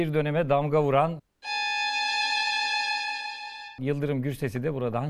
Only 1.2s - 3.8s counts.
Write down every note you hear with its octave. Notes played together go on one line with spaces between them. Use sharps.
G#5 A5